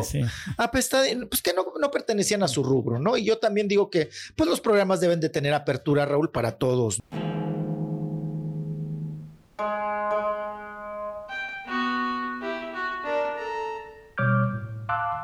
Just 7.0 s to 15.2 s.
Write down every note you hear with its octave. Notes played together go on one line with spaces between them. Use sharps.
D#2 G#2 C3 E3 F3
G#3
G#3
G5
B3 F#4
E4 G4
F#4
D4 A#4
A4 A#5
B2 G3 C#5 D6 F6 G6
A2
F5 A5 C6 D6 E6 F#6